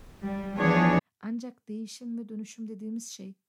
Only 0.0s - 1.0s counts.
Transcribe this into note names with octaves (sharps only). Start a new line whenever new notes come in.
G3
E3 F3 B3 D4 G#4 C#5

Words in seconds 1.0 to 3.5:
Ancak değişim ve dönüşüm dediğimiz şey